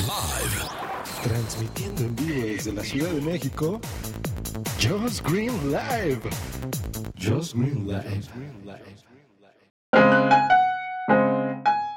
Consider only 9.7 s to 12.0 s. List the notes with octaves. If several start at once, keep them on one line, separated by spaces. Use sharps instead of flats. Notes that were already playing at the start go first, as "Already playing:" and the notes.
C#3 G#3 C4 F6
F#6
G#5
F#5
C#3 G#3 C4
G#5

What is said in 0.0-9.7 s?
Transmitiendo en vivo desde la Ciudad de México. Josh Green Live. Josh Green Live.